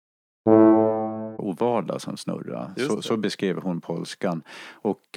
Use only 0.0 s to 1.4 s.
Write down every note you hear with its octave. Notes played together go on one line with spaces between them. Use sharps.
A2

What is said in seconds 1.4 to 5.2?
ovala som snurrade. Så, så beskrev hon polskan. Och